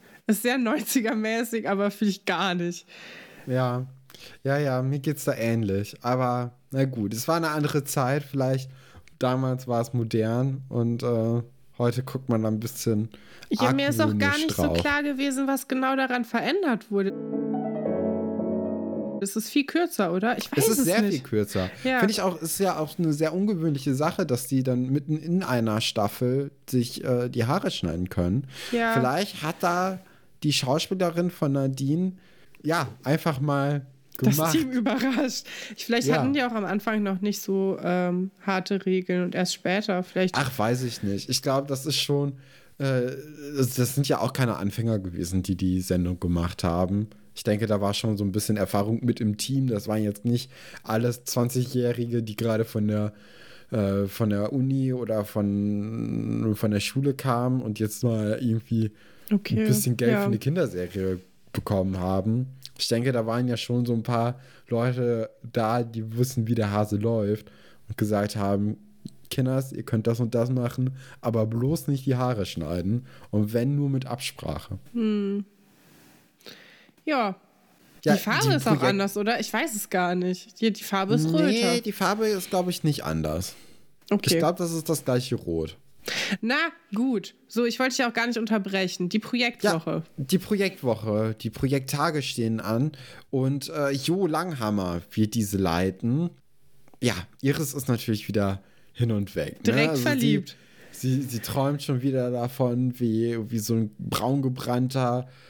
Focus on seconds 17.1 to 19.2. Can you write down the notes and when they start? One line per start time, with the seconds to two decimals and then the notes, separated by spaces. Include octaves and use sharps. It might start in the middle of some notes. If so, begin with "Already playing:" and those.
Already playing: D#3 A3 C#4 B4
17.32 D#3 A3 C#4
17.53 F#5
17.64 E5
17.75 D#5
17.85 F#2 E3 A3 E4 C#5
18.38 F#2 E3 A3 E4 C#5
18.52 D#5
18.65 D#5
18.79 D#5
18.92 C#3 E3 G#3 D#4 C#5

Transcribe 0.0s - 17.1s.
Ist sehr 90er-mäßig, aber fühle ich gar nicht. Ja, ja, ja, mir geht's da ähnlich. Aber na gut, es war eine andere Zeit. Vielleicht damals war es modern und äh, heute guckt man da ein bisschen. Ja, mir ist auch gar nicht so drauf. klar gewesen, was genau daran verändert wurde.